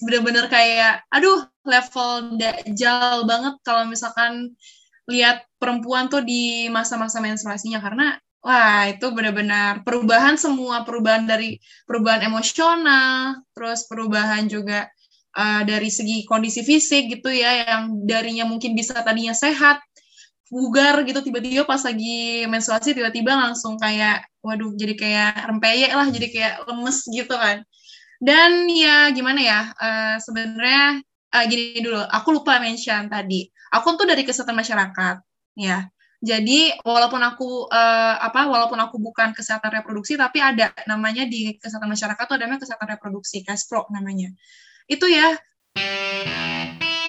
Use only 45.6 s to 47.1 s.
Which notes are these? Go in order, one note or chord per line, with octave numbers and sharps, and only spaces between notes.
G3
E2
E4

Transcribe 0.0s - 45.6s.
Bener-bener kayak aduh level dajal banget kalau misalkan lihat perempuan tuh di masa-masa menstruasinya. Karena wah itu benar-benar perubahan semua perubahan dari perubahan emosional terus perubahan juga uh, dari segi kondisi fisik gitu ya yang darinya mungkin bisa tadinya sehat bugar gitu. Tiba-tiba pas lagi menstruasi tiba-tiba langsung kayak waduh jadi kayak rempeyek lah jadi kayak lemes gitu kan. Dan ya gimana ya uh, sebenarnya uh, gini dulu aku lupa mention tadi. Aku tuh dari kesehatan masyarakat ya. Jadi walaupun aku uh, apa walaupun aku bukan kesehatan reproduksi tapi ada namanya di kesehatan masyarakat tuh ada namanya kesehatan reproduksi KESPRO namanya. Itu ya